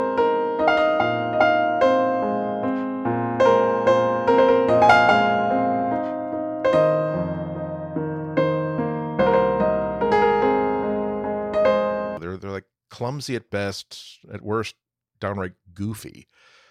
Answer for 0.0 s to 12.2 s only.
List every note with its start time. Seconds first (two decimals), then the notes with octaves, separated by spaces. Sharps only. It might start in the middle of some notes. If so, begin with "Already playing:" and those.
Already playing: G#3 C4 A#4 C5
0.17 D#4 A#4
0.59 D#4 D#5
0.68 F5
0.77 D#5
1.00 A#2 F5
1.33 D#5
1.40 D#4 F5
1.81 C4 C5
2.22 G#3
2.63 C4
3.05 A#2
3.40 C5
3.45 G#3 A#4
3.86 A#2 C5
4.27 C4 A#4
4.38 C5
4.48 A#4
4.68 A#2 D#5
4.82 G#5
4.89 F5
5.09 G#3 F5
5.50 C4
5.91 D#4
6.32 D#4
6.65 C5
6.73 D#3 D#5
7.14 F2
7.55 D#4
7.96 D#3
8.37 D#3 C5
8.78 A#3
9.19 C2 C5
9.26 A#4
9.33 C5
9.60 C2 D#5
10.01 G#3 A#4
10.12 G#4
10.22 A#4
10.42 C4 G#4
10.83 G#3
11.24 G#3
11.54 D#5
11.65 G#3 C5